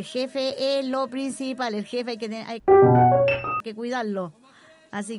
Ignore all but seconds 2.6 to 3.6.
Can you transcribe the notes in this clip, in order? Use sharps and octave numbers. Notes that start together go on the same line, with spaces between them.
G4
B2
F#5
C#5
E7
D#6